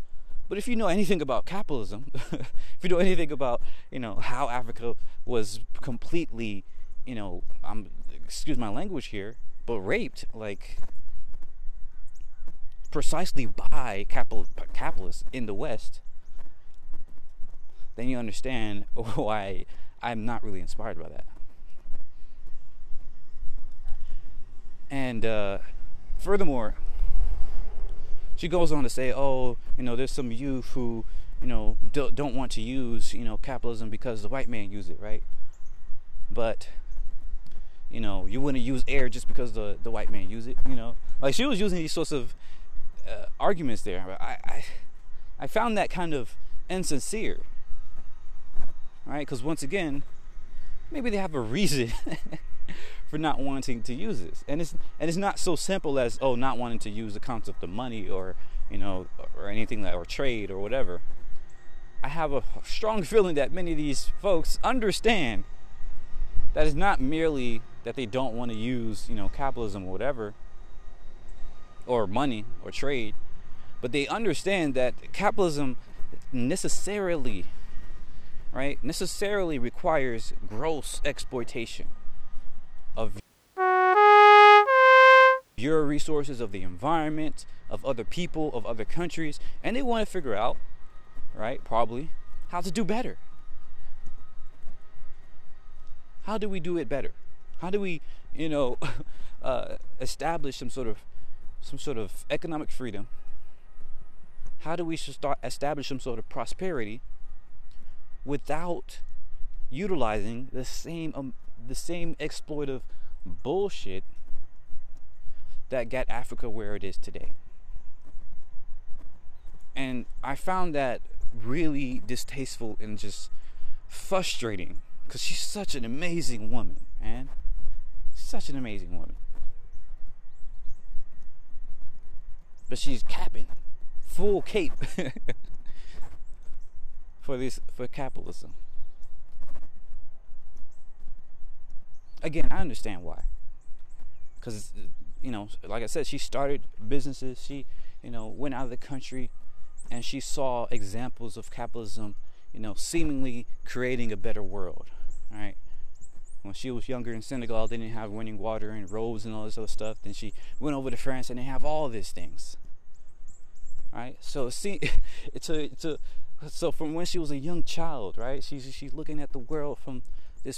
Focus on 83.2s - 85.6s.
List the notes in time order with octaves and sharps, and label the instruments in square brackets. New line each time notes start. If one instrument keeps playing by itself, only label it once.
[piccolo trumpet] F#4
G#4
C5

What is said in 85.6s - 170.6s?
your resources, of the environment, of other people, of other countries, and they want to figure out, right, probably, how to do better. How do we do it better? How do we, you know, uh, establish some sort of some sort of economic freedom? How do we start establish some sort of prosperity without utilizing the same um, the same exploitive bullshit that got Africa where it is today. And I found that really distasteful and just frustrating because she's such an amazing woman, man. Such an amazing woman. But she's capping full cape for this for capitalism. Again, I understand why. Cuz you know, like I said, she started businesses. She, you know, went out of the country and she saw examples of capitalism, you know, seemingly creating a better world, right? When she was younger in Senegal, they didn't have running water and roads and all this other stuff. Then she went over to France and they have all these things, right? So see, it's a, it's a, so from when she was a young child, right? She's she's looking at the world from this